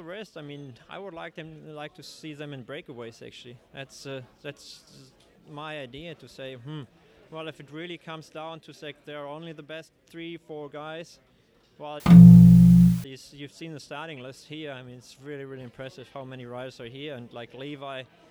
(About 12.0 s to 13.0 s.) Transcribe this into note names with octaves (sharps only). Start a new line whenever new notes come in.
B1 F3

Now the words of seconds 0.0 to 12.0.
rest, I mean, I would like them like to see them in breakaways. Actually, that's uh, that's my idea to say, hmm. Well, if it really comes down to say there are only the best three, four guys well,